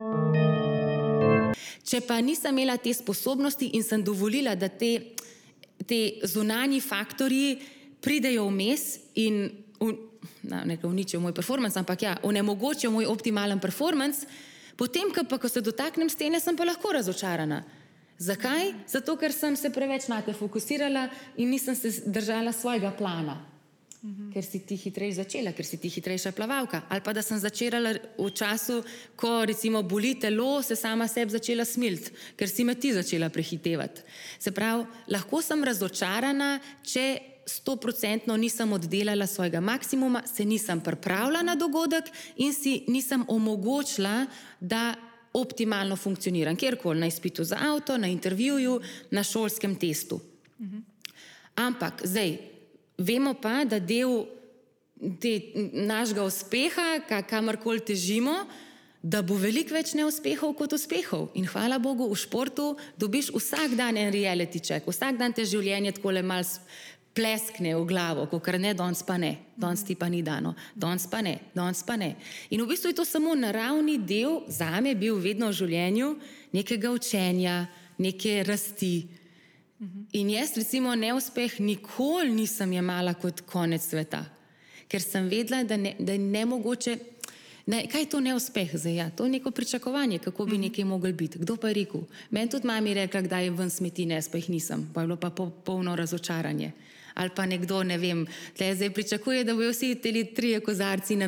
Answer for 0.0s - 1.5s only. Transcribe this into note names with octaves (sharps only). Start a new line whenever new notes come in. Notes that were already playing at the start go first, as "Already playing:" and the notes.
Already playing: A3
D#3
A3 D#5
D3
D3
A3
A2 C5